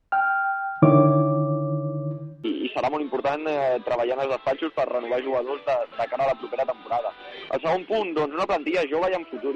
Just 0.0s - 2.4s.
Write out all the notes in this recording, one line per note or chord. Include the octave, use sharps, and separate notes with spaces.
G5 F6
D3 D#3 E4 C#5 D6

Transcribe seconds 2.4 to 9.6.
i serà molt important eh, treballar en els despatxos per renovar jugadors de, de cara a la propera temporada. El segon punt, doncs una plantilla jove i en futur.